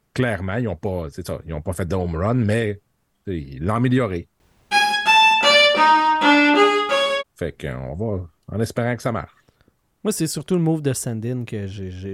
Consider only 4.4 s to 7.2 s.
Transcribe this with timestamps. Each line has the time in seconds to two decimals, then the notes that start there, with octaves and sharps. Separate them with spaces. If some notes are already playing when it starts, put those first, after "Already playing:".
4.71 G#5
5.06 A5
5.43 D5
5.76 D#4
6.21 D4
6.55 G#4
6.89 C#5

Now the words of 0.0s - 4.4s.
Clairement, ils n'ont pas, pas fait de home run, mais ils l'ont amélioré.